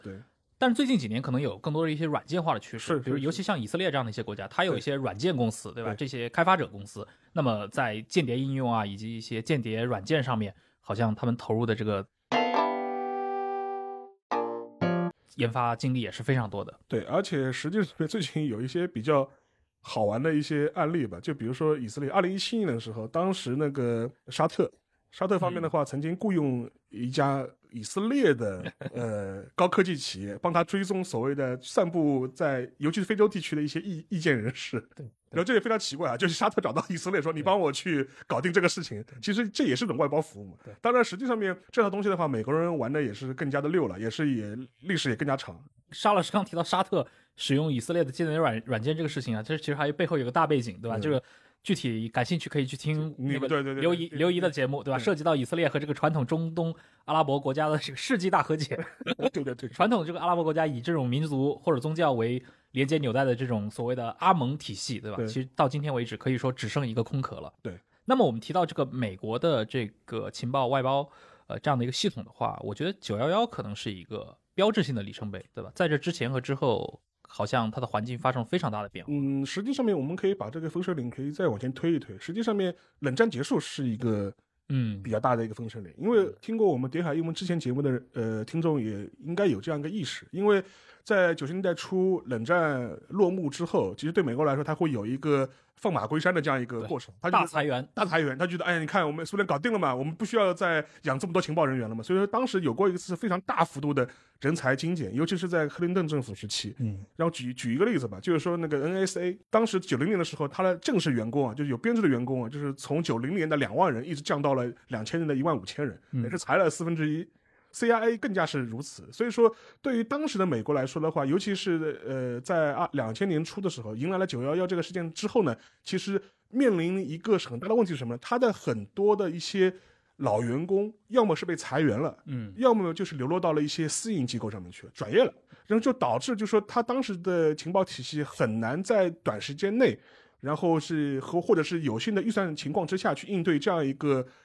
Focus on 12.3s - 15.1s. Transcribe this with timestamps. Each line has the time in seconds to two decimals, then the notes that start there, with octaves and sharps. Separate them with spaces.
12.32 D#3 F#3 B3 C4 A4 F5
12.54 G3 D4 E4 G4
14.31 A#2 A#3 D4 G#4
14.81 C3 F3 C#5 D5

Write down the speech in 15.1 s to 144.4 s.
研发经历也是非常多的。对，而且实际上最近有一些比较好玩的一些案例吧，就比如说以色列，二零一七年的时候，当时那个沙特，沙特方面的话，曾经雇佣一家以色列的呃高科技企业，帮他追踪所谓的散布在尤其是非洲地区的一些意意见人士。对，然后这也非常奇怪啊，就是沙特找到以色列说你帮我去搞定这个事情，其实这也是种外包服务嘛。对，当然实际上面这套东西的话，美国人玩的也是更加的溜了，也是也历史也更加长。沙老师刚提到沙特使用以色列的间谍软软件这个事情啊，这其实还有背后有个大背景，对吧？嗯这个具体感兴趣可以去听你那个对对对刘怡刘怡的节目，对吧？涉及到以色列和这个传统中东阿拉伯国家的这个世纪大和解。对对对，传统这个阿拉伯国家以这种民族或者宗教为连接纽带的这种所谓的阿盟体系，对吧？其实到今天为止，可以说只剩一个空壳了。对。那么我们提到这个美国的这个情报外包，呃，这样的一个系统的话，我觉得九幺幺可能是一个标志性的里程碑，对吧？在这之前和之后，好像它的环境发生了非常大的变化。嗯，实际上面我们可以把这个分水岭可以再往前推一推。实际上面，冷战结束是一个嗯比较大的一个分水岭。因为听过我们谍海英文之前节目的呃听众也应该有这样一个意识，因为在九十年代初冷战落幕之后，其实对美国来说，它会有一个放马归山的这样一个过程，大裁员，大裁员，他觉得，哎呀，你看我们苏联搞定了嘛，我们不需要再养这么多情报人员了嘛。所以说，当时有过一次非常大幅度的人才精简，尤其是在克林顿政府时期。嗯，然后举举一个例子吧，就是说那个 NSA，当时九零年的时候，它的正式员工啊，就是有编制的员工啊，就是从九零年的两万人一直降到了两千年的一万五千人，也是裁了四分之一。CIA 更加是如此，所以说对于当时的美国来说的话，尤其是呃在二两千年初的时候，迎来了九幺幺这个事件之后呢，其实面临一个很大的问题是什么呢？他的很多的一些老员工，要么是被裁员了，嗯，要么就是流落到了一些私营机构上面去了，转业了，然后就导致就说他当时的情报体系很难在短时间内，然后是和或者是有限的预算情况之下去应对这样一个